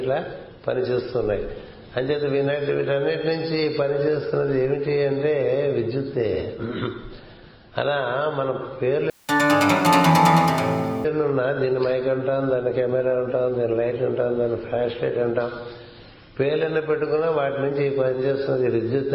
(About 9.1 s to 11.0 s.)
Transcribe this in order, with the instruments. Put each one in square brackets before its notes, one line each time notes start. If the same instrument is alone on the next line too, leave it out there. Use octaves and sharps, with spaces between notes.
[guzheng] D3 D4
D3 D4
G#2 G#3
G2 G3
F#2 F#3
F2 F3
F#2 F#3
E2 E3
F2 F3
E2 E3
F2 F3
C3
A2